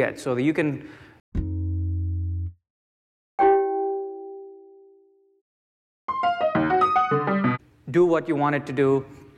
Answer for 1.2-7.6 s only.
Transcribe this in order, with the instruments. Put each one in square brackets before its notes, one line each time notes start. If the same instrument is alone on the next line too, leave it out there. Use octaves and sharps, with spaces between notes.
[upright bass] F2 D#4
[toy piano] E4 G4 C#5 G5
[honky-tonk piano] C6
F5
D#5
D#2
F#4
D#6
F#5
D3
G3
B2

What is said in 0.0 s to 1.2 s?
edge so that you can